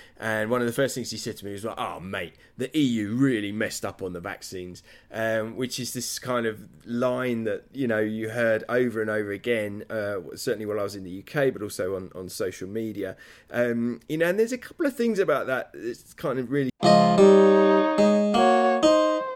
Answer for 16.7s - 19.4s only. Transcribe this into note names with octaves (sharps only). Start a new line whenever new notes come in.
C#2 F3 F4 D#5
G3 D#4 C#5
G#3
A#3 F#4 C#5
D#4 C5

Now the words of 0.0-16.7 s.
And one of the first things he said to me was like, "Oh, mate, the EU really messed up on the vaccines," um, which is this kind of line that you know you heard over and over again. Uh, certainly while I was in the UK, but also on on social media. Um, you know, and there's a couple of things about that that's kind of really